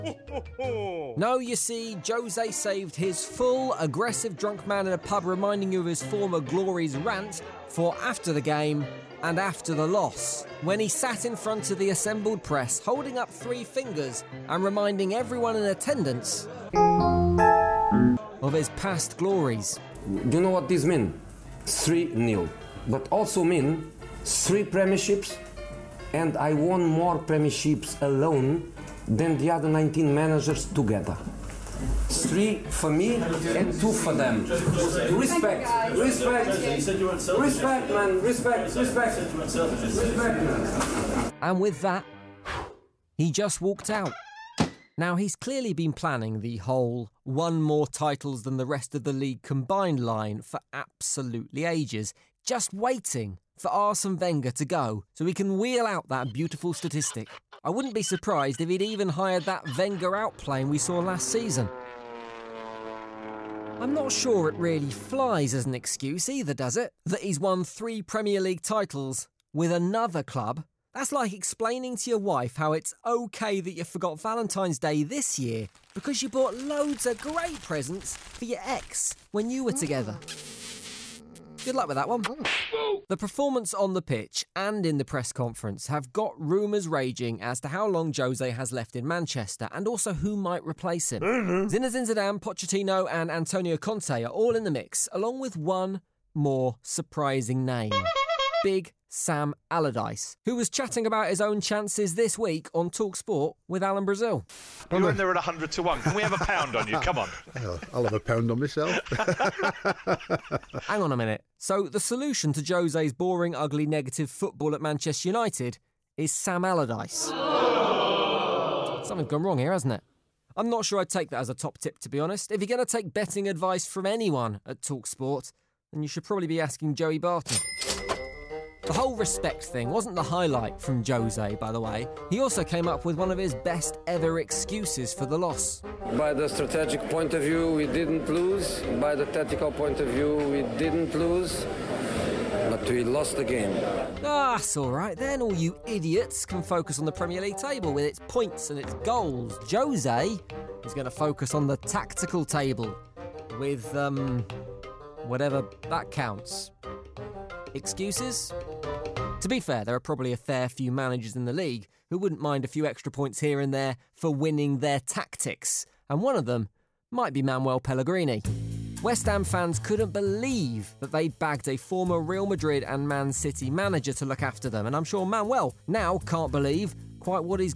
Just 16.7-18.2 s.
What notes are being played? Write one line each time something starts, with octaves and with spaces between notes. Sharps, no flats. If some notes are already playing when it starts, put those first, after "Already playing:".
F3 G#4
F2 F4
A4 E5 G#5 A5
G#2 B2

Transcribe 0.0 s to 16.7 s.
no, you see, Jose saved his full, aggressive drunk man in a pub reminding you of his former glories rant for after the game and after the loss, when he sat in front of the assembled press holding up three fingers and reminding everyone in attendance